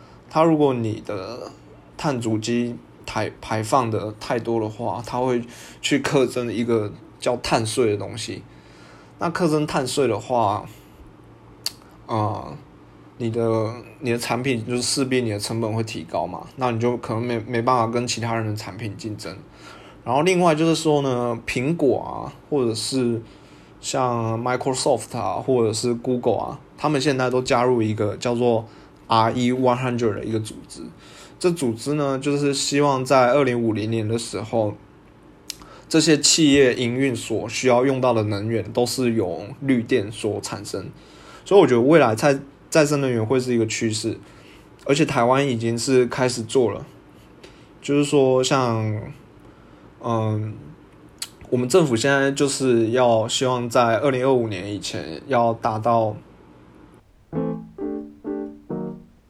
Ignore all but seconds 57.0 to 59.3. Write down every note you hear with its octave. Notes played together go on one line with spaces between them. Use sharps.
E3 A3 C4
A3 D4 G4
A3 D4 G4
D#3 F#3 A#3 D#4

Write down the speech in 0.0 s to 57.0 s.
它如果你的碳足迹排排放的太多的话，它会去克征一个叫碳税的东西。那课征碳税的话，啊，你的你的产品就是势必你的成本会提高嘛，那你就可能没没办法跟其他人的产品竞争。然后另外就是说呢，苹果啊，或者是 像 Microsoft 啊，或者是 Google 啊，他们现在都加入一个叫做 RE One Hundred 的一个组织。这组织呢，就是希望在二零五零年的时候，这些企业营运所需要用到的能源都是由绿电所产生。所以我觉得未来再再生能源会是一个趋势，而且台湾已经是开始做了，就是说像，嗯，我们政府现在就是要希望在二零二五年以前要达到。